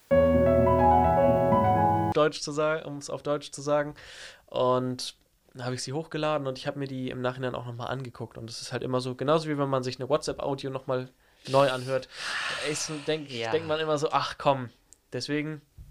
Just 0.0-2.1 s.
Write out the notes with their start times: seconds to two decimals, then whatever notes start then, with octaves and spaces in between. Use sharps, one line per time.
0.11 E2 C#5
0.34 B2
0.46 E5
0.58 B2
0.66 B5
0.79 E2 G#5
0.91 F#5
1.04 E2 E5
1.17 C#5
1.28 B2
1.52 G#2 B5
1.64 F#5
1.75 E3 G#5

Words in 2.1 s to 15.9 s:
Deutsch zu sagen, um es auf Deutsch zu sagen. Und dann habe ich sie hochgeladen und ich habe mir die im Nachhinein auch nochmal angeguckt. Und es ist halt immer so, genauso wie wenn man sich eine WhatsApp-Audio nochmal neu anhört, ist, so, denk, Ja. denkt man immer so, ach komm, deswegen